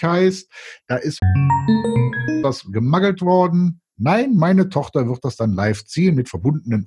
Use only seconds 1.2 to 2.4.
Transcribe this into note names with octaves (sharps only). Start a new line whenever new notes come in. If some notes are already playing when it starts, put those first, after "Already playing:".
F#2
C#3
A#5
A3
A#4
B2
G#6
D#4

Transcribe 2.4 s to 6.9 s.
was gemangelt worden. Nein, meine Tochter wird das dann live ziehen mit verbundenen